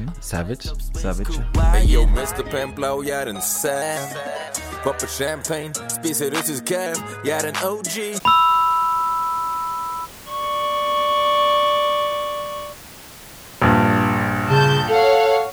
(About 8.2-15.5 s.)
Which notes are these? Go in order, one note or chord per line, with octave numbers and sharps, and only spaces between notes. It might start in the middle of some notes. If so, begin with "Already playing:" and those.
B5 E6
D5 C#6
A#1 G2
C#3 A5 G6
A4 C#5 F5 F#5